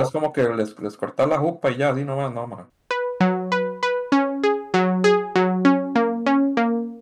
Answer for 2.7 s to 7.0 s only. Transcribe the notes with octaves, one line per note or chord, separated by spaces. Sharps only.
B4
F#3
B4
B4
C#4
G#4
F#3
G#4
F#3
C#4
A#3
C#4
A#3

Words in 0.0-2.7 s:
es como que les, les cortas la jupa y ya, así nomás, no, man.